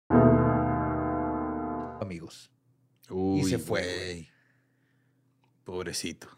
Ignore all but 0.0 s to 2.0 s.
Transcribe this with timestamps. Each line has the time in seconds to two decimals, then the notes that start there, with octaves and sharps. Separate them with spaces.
0.10 D#2 B2 D#3 A3 B3 D#4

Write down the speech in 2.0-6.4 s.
amigos. Uy, Y se fue. Pobrecito.